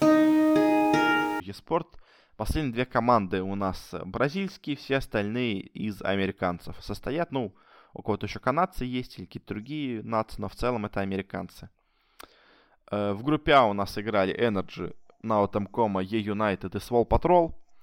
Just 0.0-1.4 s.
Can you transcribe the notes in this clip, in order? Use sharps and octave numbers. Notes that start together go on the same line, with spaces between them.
D#4
G#4
A#4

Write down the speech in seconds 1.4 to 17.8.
eSport. Последние две команды у нас бразильские, все остальные из американцев состоят. Ну, у кого-то еще канадцы есть или какие-то другие нации, но в целом это американцы. Э, в группе А у нас играли Energy, Coma, E-United и Swall Patrol.